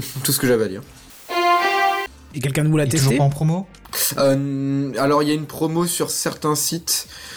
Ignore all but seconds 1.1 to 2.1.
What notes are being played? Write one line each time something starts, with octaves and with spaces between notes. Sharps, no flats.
F4
G4